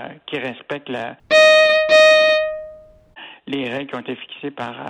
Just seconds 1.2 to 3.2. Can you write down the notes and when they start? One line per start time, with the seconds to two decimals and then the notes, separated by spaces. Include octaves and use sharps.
1.32 D#5
1.90 D#5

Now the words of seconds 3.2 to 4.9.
les règles qui ont été fixées par